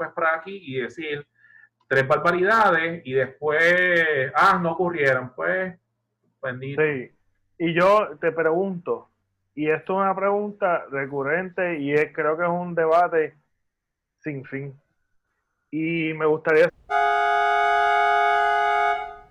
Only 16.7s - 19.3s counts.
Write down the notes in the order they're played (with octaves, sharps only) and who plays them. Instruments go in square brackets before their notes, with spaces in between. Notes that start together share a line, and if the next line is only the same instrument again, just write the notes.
[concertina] G#4 F5 F#5